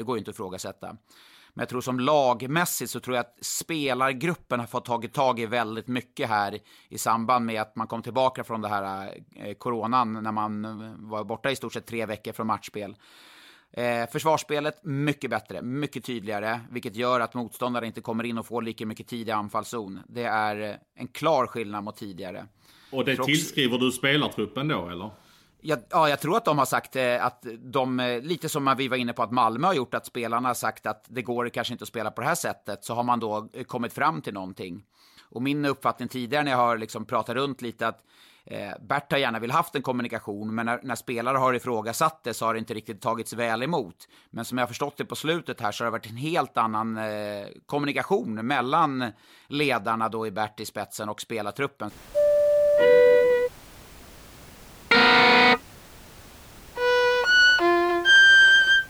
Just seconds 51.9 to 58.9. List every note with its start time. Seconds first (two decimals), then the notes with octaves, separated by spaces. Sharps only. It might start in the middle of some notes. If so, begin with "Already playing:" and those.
52.15 D5
52.79 B4
54.92 B3 A#4
56.79 B4
57.26 F#6
57.62 F4
58.06 G6